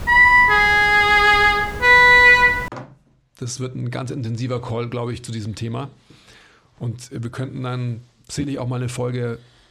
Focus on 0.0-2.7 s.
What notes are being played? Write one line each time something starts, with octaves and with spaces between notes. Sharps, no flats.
B5
G#4
B4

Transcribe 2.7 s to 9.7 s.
das wird ein ganz intensiver Call, glaube ich, zu diesem Thema. Und wir könnten dann sicherlich auch mal eine Folge